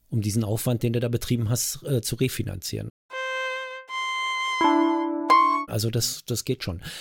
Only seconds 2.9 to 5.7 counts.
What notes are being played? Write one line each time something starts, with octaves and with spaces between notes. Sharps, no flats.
C5
C6
D4 E4
C6 C#6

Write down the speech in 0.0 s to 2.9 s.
Um diesen Aufwand, den du da betrieben hast, äh, zu refinanzieren.